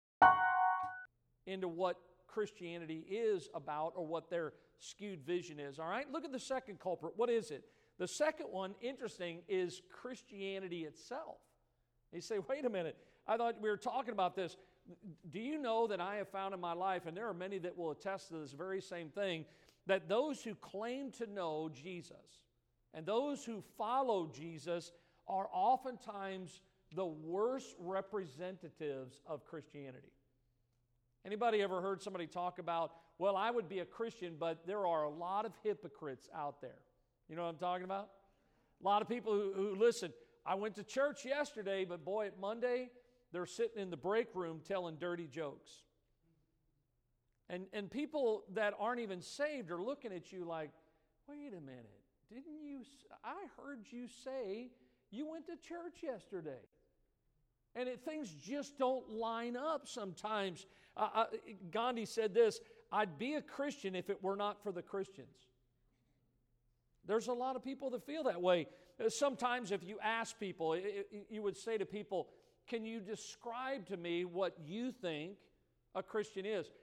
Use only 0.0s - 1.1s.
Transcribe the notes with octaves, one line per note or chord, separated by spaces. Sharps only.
F#5 G5 A#5 C6 C#6 F#6